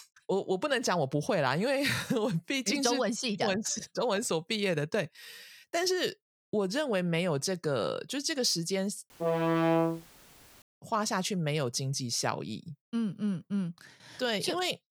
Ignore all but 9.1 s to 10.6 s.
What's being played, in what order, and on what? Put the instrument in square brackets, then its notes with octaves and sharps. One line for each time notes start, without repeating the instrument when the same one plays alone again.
[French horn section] E3